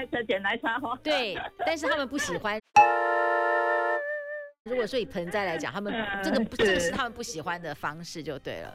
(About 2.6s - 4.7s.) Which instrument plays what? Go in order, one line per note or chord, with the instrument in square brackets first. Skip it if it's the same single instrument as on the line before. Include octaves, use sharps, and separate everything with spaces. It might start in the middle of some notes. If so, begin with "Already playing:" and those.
[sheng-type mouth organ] F4 A4 A#4 [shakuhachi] D5 [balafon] G#5